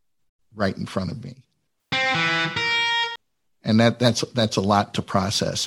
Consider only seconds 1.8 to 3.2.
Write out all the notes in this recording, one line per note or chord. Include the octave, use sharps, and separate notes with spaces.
C4
E3
A#4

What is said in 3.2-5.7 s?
And that, that's, that's a lot to process.